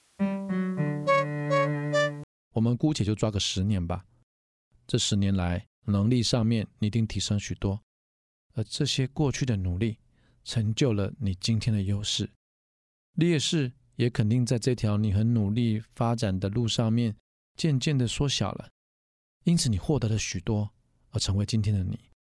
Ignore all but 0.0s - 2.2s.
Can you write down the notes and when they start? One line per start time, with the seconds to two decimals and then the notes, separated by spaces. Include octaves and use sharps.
0.20 G3
0.49 F#3
0.78 D3
1.06 D3 C#5
1.50 C#5
1.93 D5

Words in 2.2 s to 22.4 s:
我们姑且就抓个十年吧。这十年来，能力上面你一定提升许多，而这些过去的努力，成就了你今天的优势。劣势也肯定在这条你很努力发展的路上面，渐渐的缩小了。因此，你获得了许多，而成为今天的你。